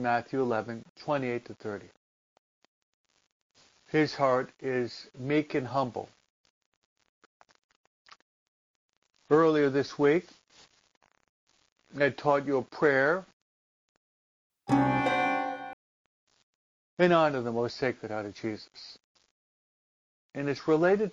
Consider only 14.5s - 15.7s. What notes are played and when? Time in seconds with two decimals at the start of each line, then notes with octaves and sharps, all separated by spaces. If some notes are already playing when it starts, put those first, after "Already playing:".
14.69 C2 C#4 D4 F#4 G5
15.06 C5 F#5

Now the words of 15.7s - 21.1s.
in honor of the most sacred heart of Jesus. And it's related